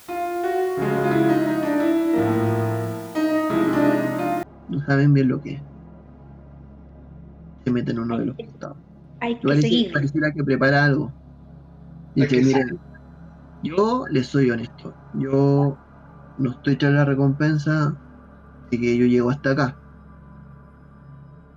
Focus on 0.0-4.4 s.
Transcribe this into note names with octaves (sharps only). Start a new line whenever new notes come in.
F4
F#4
C#3 F3 G#3
F4
E4
D#4
D#4
D4
E4
A2 F3 A#3
D#4
C3 F3 G#3 E4
D#4
D4
D#4
F4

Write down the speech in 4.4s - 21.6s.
No saben bien lo que es. Se mete en uno de los costados. Hay que Parece- seguir. pareciera que prepara algo. Dice, que miren, yo les soy honesto. Yo no estoy tras la recompensa de que yo llego hasta acá.